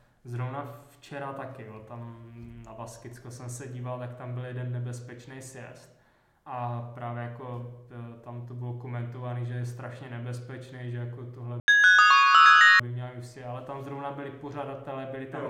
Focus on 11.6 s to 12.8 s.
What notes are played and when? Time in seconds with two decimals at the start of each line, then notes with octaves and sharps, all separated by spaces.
11.68 G#6
11.84 F#6
11.99 D#6
12.10 C#6
12.35 E6
12.46 G#6
12.61 A#6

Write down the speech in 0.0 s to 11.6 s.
zrovna včera taky, jo, tam na Baskicko jsem se díval, tak tam byl jeden nebezpečný sjezd. A právě jako e, tam to bylo komentované, že je strašně nebezpečný, že jako tohle